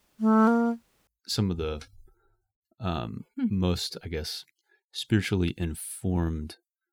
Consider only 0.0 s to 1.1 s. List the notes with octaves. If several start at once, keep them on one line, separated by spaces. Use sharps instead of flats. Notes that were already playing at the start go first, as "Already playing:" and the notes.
A3
A#3